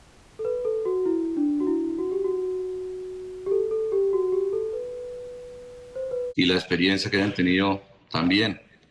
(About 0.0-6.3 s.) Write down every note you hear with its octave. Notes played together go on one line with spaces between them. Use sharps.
A4
B4
A4
F#4
E4
D4
F#4
E4
F#4
G4
F#4
G4
A4
A4
G4
F#4
G4
A4
B4
C5
B4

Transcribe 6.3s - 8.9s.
y la experiencia que hayan tenido también,